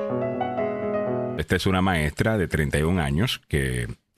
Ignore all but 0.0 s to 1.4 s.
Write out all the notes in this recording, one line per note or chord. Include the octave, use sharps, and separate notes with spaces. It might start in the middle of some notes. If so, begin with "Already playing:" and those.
Already playing: G#3 C#5
B2
E5
B2
F#5
G#3 E5
G#3
D#5
B2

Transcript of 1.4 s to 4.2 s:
Esta es una maestra de 31 años que